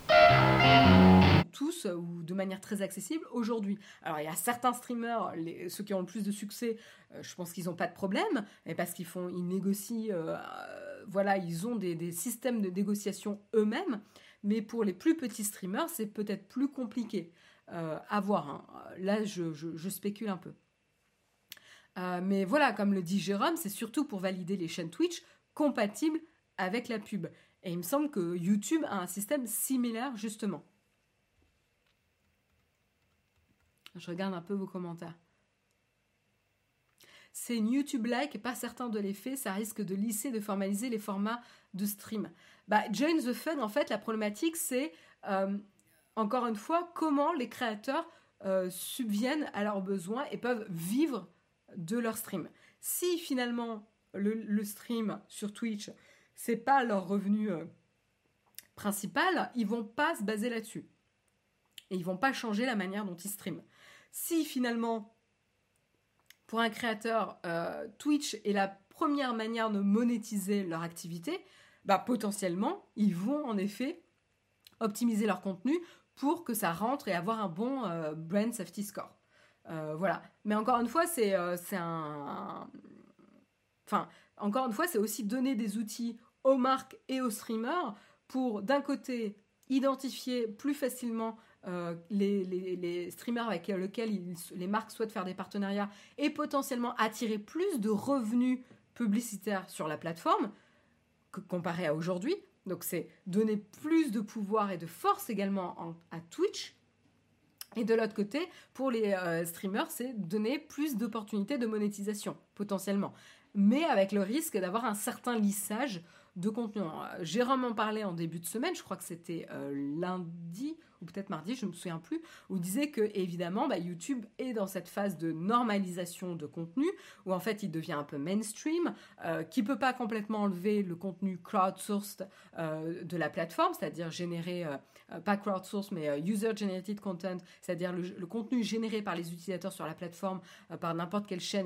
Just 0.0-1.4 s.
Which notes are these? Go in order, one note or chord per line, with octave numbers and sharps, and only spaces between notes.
D#5 F5
C2
C4 F5
F#2
F2 D3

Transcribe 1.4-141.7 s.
tous ou de manière très accessible aujourd'hui. Alors il y a certains streamers, ceux qui ont le plus de succès, euh, je pense qu'ils n'ont pas de problème, parce qu'ils font, ils négocient, euh, voilà, ils ont des, systèmes de négociation eux-mêmes. Mais pour les plus petits streamers, c'est peut-être plus compliqué à voir. Hein. Là, je, spécule un peu. mais voilà, comme le dit Jérôme, c'est surtout pour valider les chaînes Twitch compatibles avec la pub. Et il me semble que YouTube a un système similaire justement. Je regarde un peu vos commentaires. C'est une YouTube-like et pas certain de l'effet, ça risque de lisser, de formaliser les formats de stream. Bah, Join the Fun, en fait, la problématique, c'est, euh, encore une fois, comment les créateurs euh, subviennent à leurs besoins et peuvent vivre de leur stream. Si finalement le stream sur Twitch c'est pas leur revenu euh, principal, ils vont pas se baser là-dessus. Et ils vont pas changer la manière dont ils streament. Si finalement, pour un créateur, euh, Twitch est la première manière de monétiser leur activité, bah potentiellement, ils vont en effet optimiser leur contenu pour que ça rentre et avoir un bon euh, brand safety score. voilà. Mais encore une fois, c'est un, Enfin, encore une fois, c'est aussi donner des outils aux marques et aux streamers pour, d'un côté, identifier plus facilement euh, les, streamers avec lesquels les marques souhaitent faire des partenariats et potentiellement attirer plus de revenus publicitaires sur la plateforme que, comparé à aujourd'hui. Donc c'est donner plus de pouvoir et de force également à Twitch. Et de l'autre côté, pour les euh, streamers, c'est donner plus d'opportunités de monétisation, potentiellement mais avec le risque d'avoir un certain lissage de contenu. Jérôme en parlait en début de semaine, je crois que c'était euh, lundi ou peut-être mardi, je ne me souviens plus, où il disait que évidemment bah, YouTube est dans cette phase de normalisation de contenu, où en fait il devient un peu mainstream, euh, qui peut pas complètement enlever le contenu crowdsourced euh, de la plateforme, c'est-à-dire généré, euh, pas crowdsourced, mais user-generated content, c'est-à-dire le, contenu généré par les utilisateurs sur la plateforme par n'importe quelle chaîne,